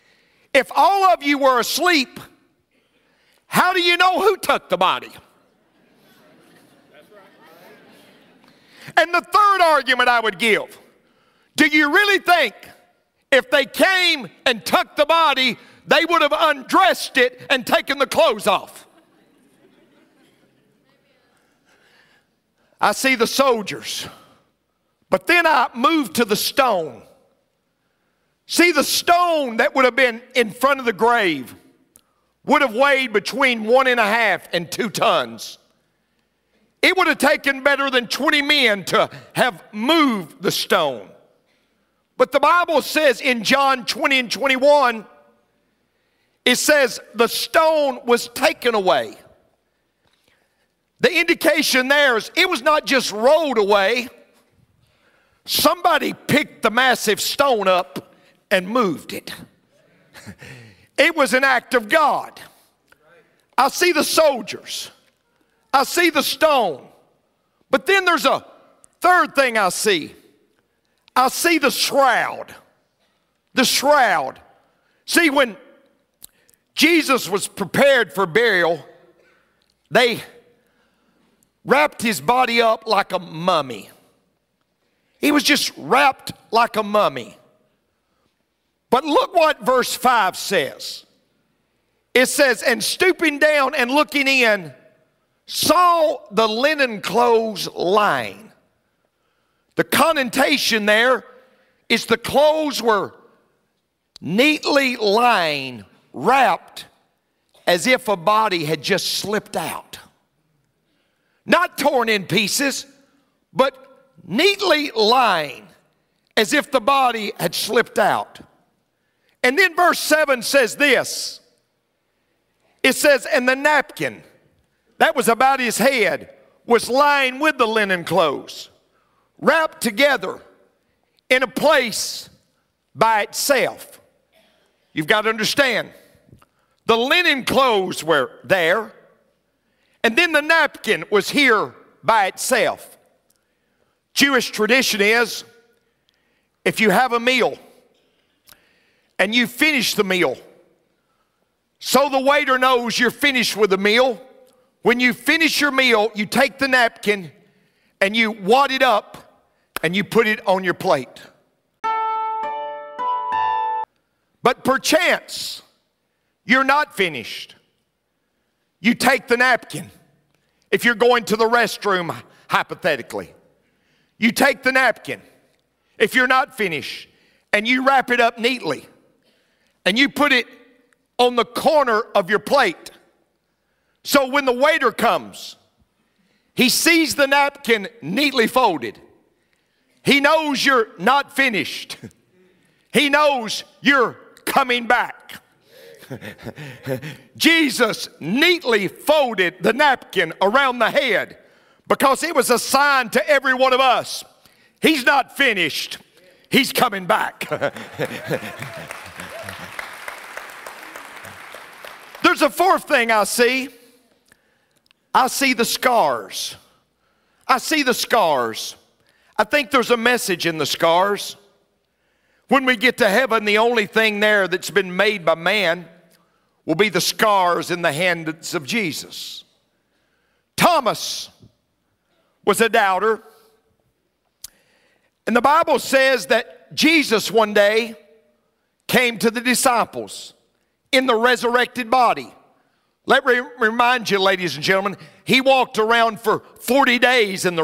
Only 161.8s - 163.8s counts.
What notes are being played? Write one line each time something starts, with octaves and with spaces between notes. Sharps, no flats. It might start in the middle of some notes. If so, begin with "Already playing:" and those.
A4
D5
B4
A5